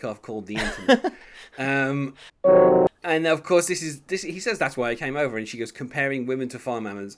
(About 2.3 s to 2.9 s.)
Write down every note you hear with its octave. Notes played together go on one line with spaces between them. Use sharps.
F2 C3 D#3 F#3 C4 C#5